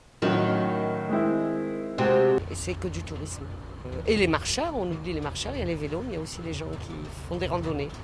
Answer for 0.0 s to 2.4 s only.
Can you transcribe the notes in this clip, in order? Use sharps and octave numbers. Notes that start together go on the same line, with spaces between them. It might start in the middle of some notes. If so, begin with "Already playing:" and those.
A2 D#3 F#3 C#4 F#4
G#3 C4 E4
C3 G#3 C4 F#4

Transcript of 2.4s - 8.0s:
Et c'est que du tourisme. Euh, Et les marcheurs, on oublie les marcheurs, il y a les vélos, mais il y a aussi les gens qui font des randonnées